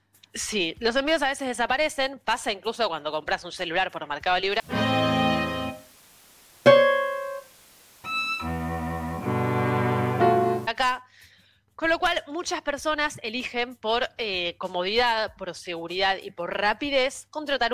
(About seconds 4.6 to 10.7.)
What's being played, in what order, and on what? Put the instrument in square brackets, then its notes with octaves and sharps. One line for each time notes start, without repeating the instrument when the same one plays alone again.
[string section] E2 A2 C4 D#5
[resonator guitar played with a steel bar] C5 C#5
[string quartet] E6
E2
G2 B2 D3
[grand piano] A3 F4 F#4